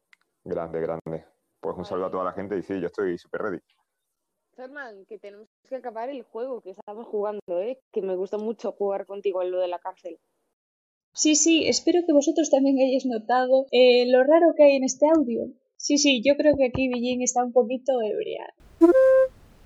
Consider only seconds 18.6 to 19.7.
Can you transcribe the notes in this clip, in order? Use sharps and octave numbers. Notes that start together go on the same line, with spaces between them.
E4
F4
C5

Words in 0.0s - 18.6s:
Grande, grande. Pues un saludo a toda la gente y sí, yo estoy súper ready. Ferman, que tenemos que acabar el juego que estamos jugando, ¿eh? Que me gusta mucho jugar contigo en lo de la cárcel. Sí, sí, espero que vosotros también hayáis notado eh, lo raro que hay en este audio. Sí, sí, yo creo que aquí Billin está un poquito ebria.